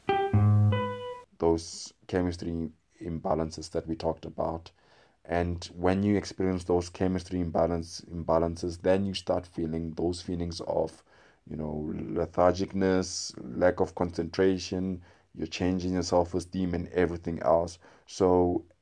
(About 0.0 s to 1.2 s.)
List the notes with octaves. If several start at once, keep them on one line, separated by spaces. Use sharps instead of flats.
G4
G#2
B4